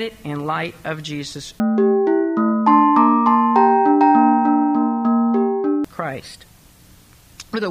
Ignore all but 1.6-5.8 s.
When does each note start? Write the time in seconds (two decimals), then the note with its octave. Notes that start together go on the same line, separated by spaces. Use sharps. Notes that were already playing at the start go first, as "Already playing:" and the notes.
Already playing: A3 G5
1.78 G4
2.07 E4
2.37 A3
2.66 D4 A5 C6
2.96 A#3 A#5 D6
3.26 A#3 A5 C6
3.56 G4 G5 A#5
3.86 D4
4.01 G5 A#5
4.15 A#3
4.45 D4
4.75 A#3
5.05 A#3
5.34 G4
5.64 D4